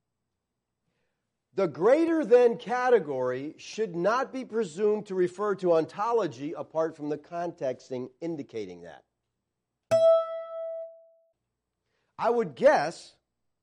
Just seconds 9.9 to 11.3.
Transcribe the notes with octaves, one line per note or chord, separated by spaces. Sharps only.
E5